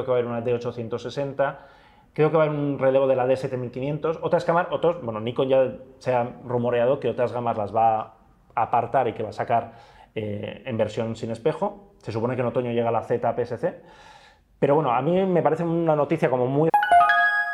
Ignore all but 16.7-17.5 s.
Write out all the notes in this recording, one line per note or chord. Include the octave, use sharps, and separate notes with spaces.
G#5
F#6
F5
D#6
G#6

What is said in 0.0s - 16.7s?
que va a haber una D860, creo que va a haber un relevo de la D7500. Otras cámaras, otros, bueno, Nikon ya se ha rumoreado que otras gamas las va a apartar y que va a sacar eh, en versión sin espejo. Se supone que en otoño llega la Z PSC. Pero bueno, a mí me parece una noticia como muy